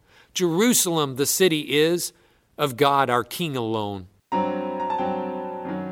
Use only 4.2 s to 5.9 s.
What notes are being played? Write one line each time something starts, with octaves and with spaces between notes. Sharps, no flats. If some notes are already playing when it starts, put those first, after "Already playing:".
G2 F#3 C4 A#5
A#5
A5
G2 F#3 C4 G5
F#2 D#3 F#3